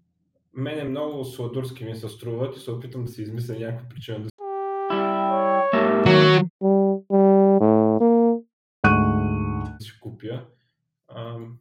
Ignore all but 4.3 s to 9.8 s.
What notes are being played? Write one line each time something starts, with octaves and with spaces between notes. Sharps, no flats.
G4
G3 E4 G5
C#5
G#2 A#3 G4 E5
D#3 F#3 C#5
G3
G3
A2
A#3
D2 G#2 F#5 C#6 F#6 D#7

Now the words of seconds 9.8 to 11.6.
си купя, а,